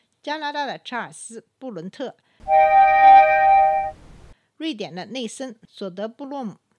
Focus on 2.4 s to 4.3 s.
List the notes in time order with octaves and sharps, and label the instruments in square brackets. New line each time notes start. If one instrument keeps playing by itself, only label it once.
[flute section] D#5 G5